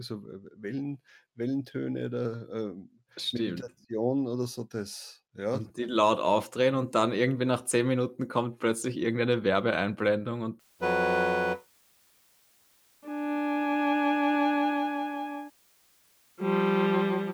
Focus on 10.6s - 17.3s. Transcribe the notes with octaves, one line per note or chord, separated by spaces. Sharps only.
F2 F#3 B4
D4 G#5
F3 G3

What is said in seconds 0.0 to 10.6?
so Wellen, Wellentöne oder äh, Meditation oder so, das, ja. Und die laut aufdrehen und dann irgendwie nach zehn Minuten kommt plötzlich irgendeine Werbeeinblendung und